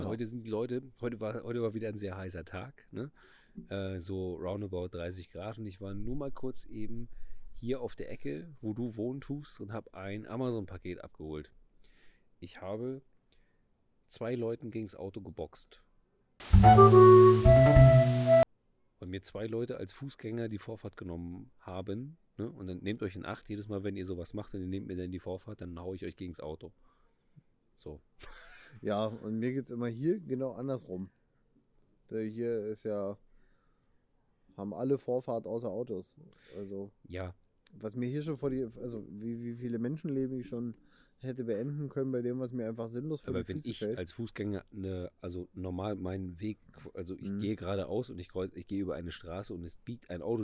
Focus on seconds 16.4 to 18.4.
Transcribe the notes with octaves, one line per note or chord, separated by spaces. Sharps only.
G2
A2 F#5
G4
F#4
B2 E5
C3
D3
C3
B2
E5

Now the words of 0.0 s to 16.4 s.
genau. Heute sind die Leute, heute war, heute war wieder ein sehr heißer Tag, ne? Äh, so roundabout 30 Grad und ich war nur mal kurz eben hier auf der Ecke, wo du wohnen tust und habe ein Amazon-Paket abgeholt. Ich habe zwei Leuten gegens Auto geboxt